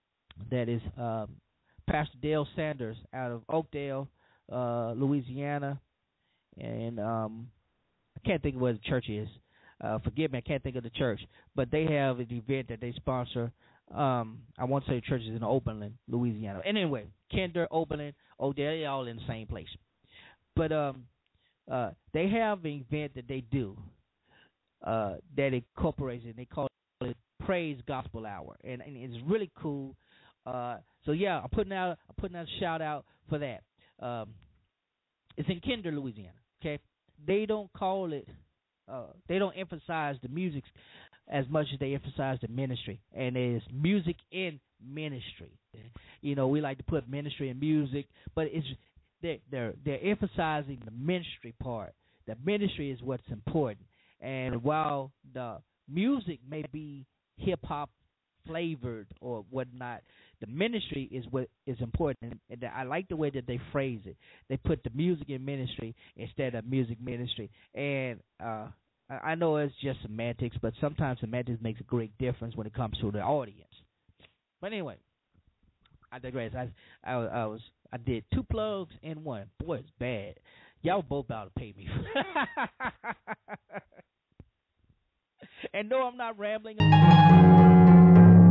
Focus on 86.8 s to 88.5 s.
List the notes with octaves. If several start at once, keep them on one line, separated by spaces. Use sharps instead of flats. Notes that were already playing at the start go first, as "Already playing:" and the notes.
Already playing: G#2 D#3 A#5
G#5
F3
G#5
F#2
F#2
F3
G#2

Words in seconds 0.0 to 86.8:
that is um, Pastor Dale Sanders out of Oakdale, uh, Louisiana, and um, I can't think of where the church is. Uh, forgive me, I can't think of the church, but they have an event that they sponsor. Um, I won't say church is in Oberlin, Louisiana. Anyway, Kinder, Oberlin, Oakdale, they're all in the same place. But um, uh, they have an event that they do uh, that incorporates it. They call it Praise Gospel Hour, and, and it's really cool. Uh, so yeah, I'm putting out I'm putting out a shout out for that. Um, it's in Kinder, Louisiana. Okay, they don't call it. Uh, they don't emphasize the music as much as they emphasize the ministry, and it's music in ministry. You know, we like to put ministry and music, but it's they're they're they're emphasizing the ministry part. The ministry is what's important. And while the music may be hip hop flavored or whatnot, the ministry is what is important. And I like the way that they phrase it. They put the music in ministry instead of music ministry. And uh I know it's just semantics, but sometimes semantics makes a great difference when it comes to the audience. But anyway, I digress. I, I, I was I did two plugs in one. Boy, it's bad. Y'all both about to pay me. and no, I'm not rambling.